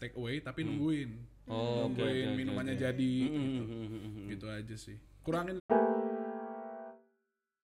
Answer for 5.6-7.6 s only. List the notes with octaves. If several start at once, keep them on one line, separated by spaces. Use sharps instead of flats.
A3 A#3 G4 B4 E5 G#5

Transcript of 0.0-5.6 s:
take away tapi nungguin. Oh, oke, nungguin oke, minumannya oke. jadi gitu. Mm-mm. Gitu aja sih. Kurangin